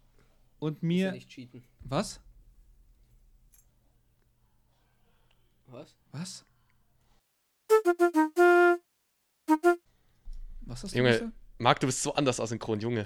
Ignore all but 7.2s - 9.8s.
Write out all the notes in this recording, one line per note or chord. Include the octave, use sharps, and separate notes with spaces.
A4
F4
F4
D#4
F4
D#4
F4